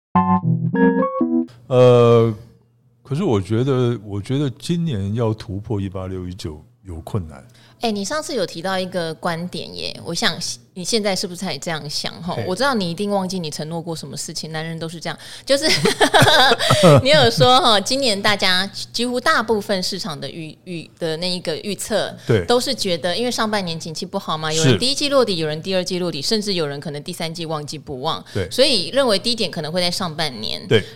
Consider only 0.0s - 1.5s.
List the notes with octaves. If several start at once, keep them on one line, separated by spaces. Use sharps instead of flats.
G2 F#3 F#5 A5 C6
B2 E3
F#3 G#3 C4 A#4 A#5 G#6
C5 C#6
B3 E4